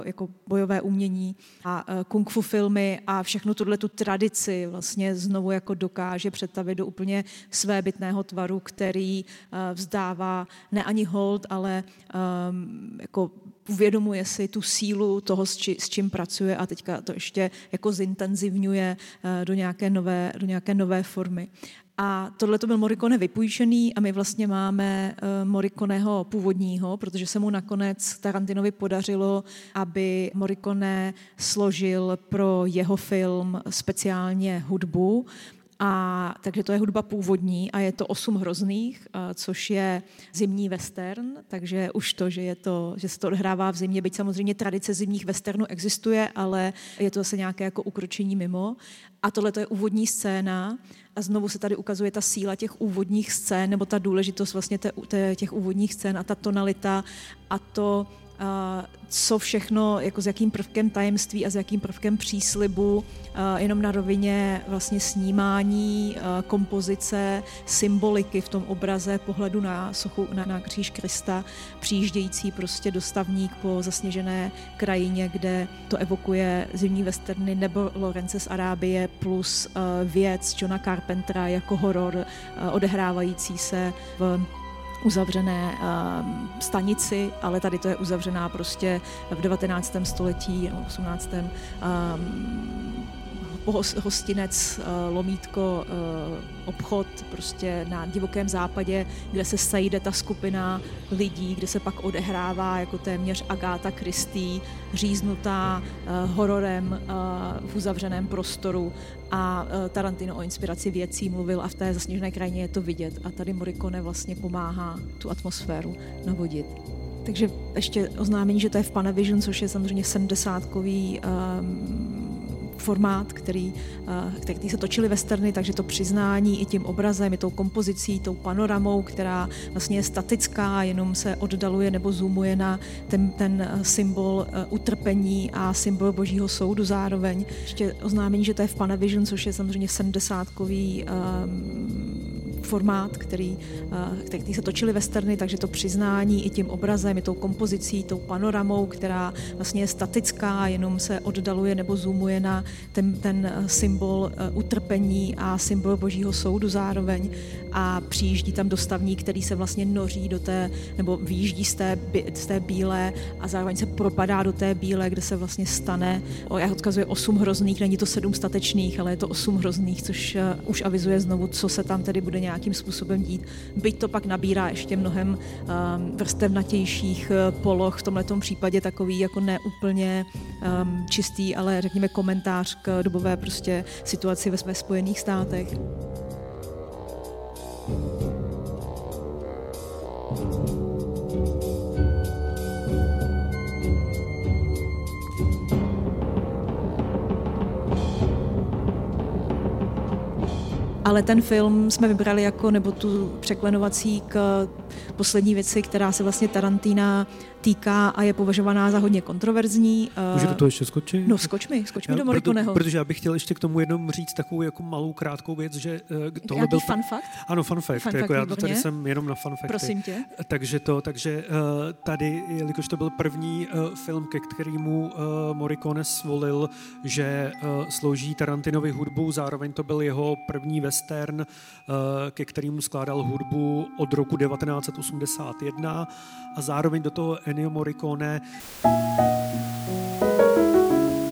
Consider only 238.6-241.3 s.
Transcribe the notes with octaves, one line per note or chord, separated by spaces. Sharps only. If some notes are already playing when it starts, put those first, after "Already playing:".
A#2 E5 G#5
A#2 D#5 F#5
A#2
F#3
G#3 B4 D#5
A#4 C#5
G#3 E4
F#4
C#3 E4
E4